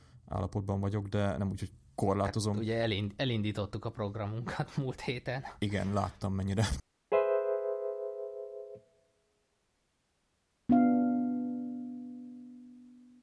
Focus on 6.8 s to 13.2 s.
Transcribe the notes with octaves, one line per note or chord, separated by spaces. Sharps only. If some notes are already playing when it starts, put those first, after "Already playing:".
G#4 B4 C5 E5
B3 D4 F5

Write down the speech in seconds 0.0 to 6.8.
állapotban vagyok, de nem úgy, hogy korlátozom. Hát ugye elind, elindítottuk a programunkat múlt héten. Igen, láttam, mennyire